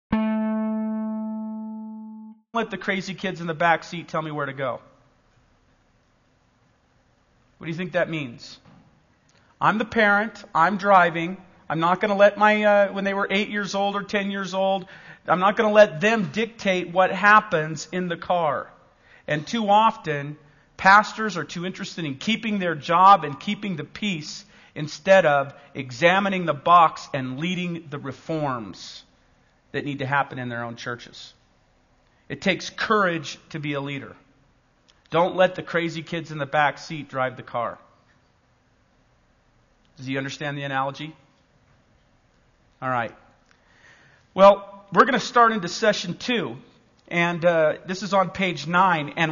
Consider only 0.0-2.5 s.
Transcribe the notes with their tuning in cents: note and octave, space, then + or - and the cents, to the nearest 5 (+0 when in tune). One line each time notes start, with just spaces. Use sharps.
A3 -15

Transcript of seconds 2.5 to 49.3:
let the crazy kids in the back seat tell me where to go. What do you think that means? I'm the parent. I'm driving. I'm not going to let my, uh, when they were eight years old or ten years old, I'm not going to let them dictate what happens in the car. And too often, pastors are too interested in keeping their job and keeping the peace instead of examining the box and leading the reforms that need to happen in their own churches. It takes courage to be a leader. Don't let the crazy kids in the back seat drive the car. Does he understand the analogy? All right. Well, we're going to start into session two. And uh, this is on page nine. And